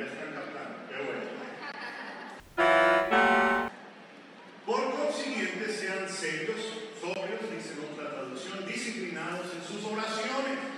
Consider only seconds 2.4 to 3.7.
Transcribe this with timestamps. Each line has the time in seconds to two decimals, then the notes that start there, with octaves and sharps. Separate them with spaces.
2.58 E3 F#3 E4 F4
3.11 A#2 F#3 G3 A3 F#5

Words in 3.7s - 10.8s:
Por consiguiente, sean serios, sobrios, dice nuestra traducción, disciplinados en sus oraciones.